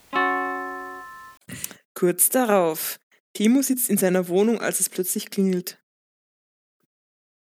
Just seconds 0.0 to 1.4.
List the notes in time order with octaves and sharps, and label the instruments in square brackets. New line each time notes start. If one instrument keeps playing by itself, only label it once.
[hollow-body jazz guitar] C#4 F#4 [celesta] C6 E6 A6